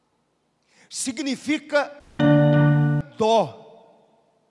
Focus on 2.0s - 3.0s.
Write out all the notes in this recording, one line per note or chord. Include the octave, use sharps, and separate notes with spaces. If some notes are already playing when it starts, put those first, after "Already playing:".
D3 A#3 D4 D5
D3 A#3 D4